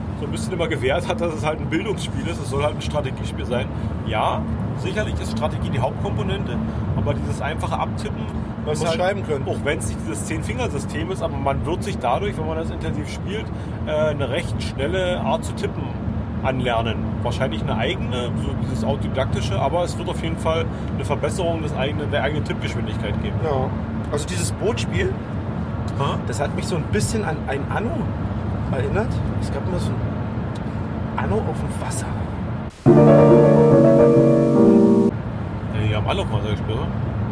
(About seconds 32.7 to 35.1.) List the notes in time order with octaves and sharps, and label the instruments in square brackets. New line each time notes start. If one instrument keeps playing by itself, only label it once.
[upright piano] D3 F3 A3
A#4 D5
C#5 E5
A#4 D5
D3 F3 A3 A#4
C#5
A#4
C#3 E3 A#3 C#5
C#5 E5
A#4 D5
C#3 E3 A#3
A2 G3 A#3